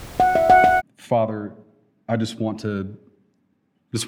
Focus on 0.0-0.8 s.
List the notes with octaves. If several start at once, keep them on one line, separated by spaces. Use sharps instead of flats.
F#5
E5
F#5
F#5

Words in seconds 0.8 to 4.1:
Father, I just want to just